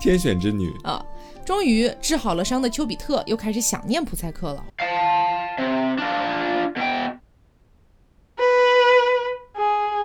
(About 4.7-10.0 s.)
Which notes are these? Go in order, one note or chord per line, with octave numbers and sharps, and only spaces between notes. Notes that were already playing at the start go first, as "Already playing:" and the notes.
F5 A5
C3
D4 F4
B2 G5
B4
G#4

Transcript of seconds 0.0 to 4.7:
天选之女啊。终于治好了伤的丘比特又开始想念普赛克了。